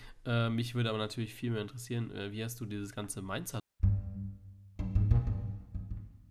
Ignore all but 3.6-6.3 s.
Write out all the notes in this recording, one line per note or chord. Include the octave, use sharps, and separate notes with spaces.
G2
G2
G#2
A#2
G2
G2
G#2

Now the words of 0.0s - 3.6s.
Äh, mich würde aber natürlich viel mehr interessieren, äh, wie hast du dieses ganze Mainzer